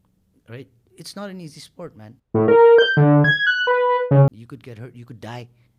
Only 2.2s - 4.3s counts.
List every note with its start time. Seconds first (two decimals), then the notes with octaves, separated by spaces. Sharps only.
2.34 A2
2.48 A#4
2.78 G6
2.97 D3
3.24 G#6
3.47 F#6
3.67 B4
4.11 C#3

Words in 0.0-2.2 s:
Right? It's not an easy sport, man.